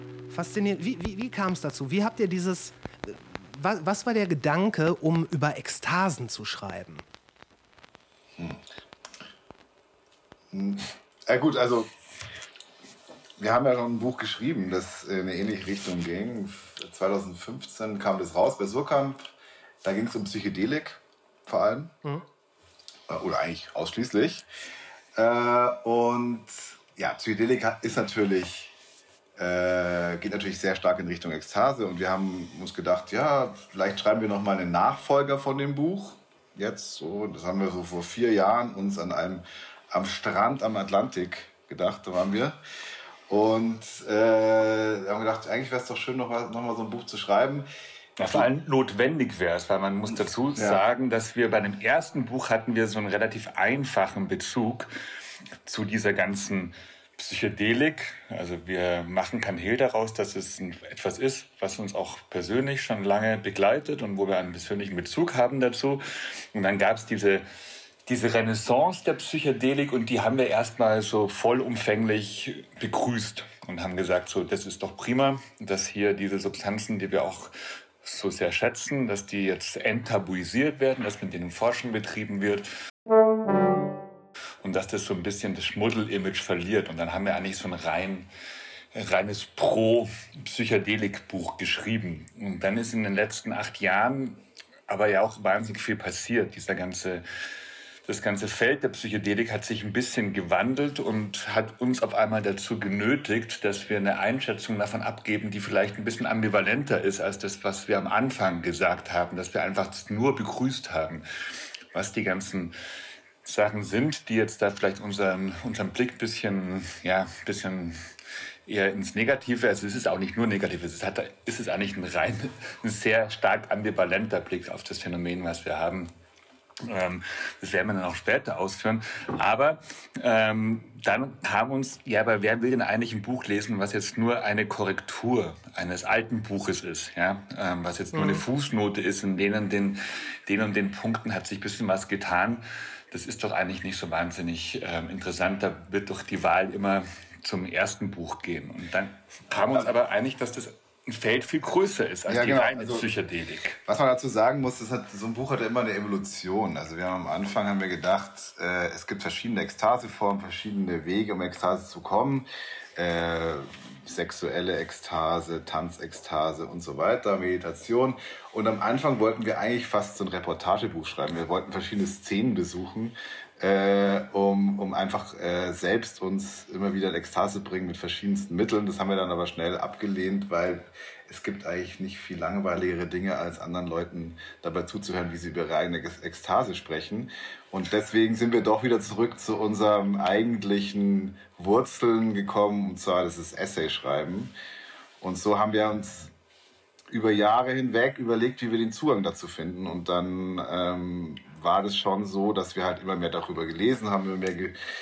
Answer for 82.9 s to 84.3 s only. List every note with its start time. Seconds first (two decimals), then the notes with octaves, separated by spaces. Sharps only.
83.08 A3
83.46 G2 D3 F#3 G3